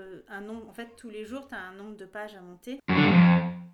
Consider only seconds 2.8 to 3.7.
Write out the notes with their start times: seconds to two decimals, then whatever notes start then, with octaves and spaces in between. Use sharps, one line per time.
2.89 F#2
2.97 D3
3.04 G2
3.12 F2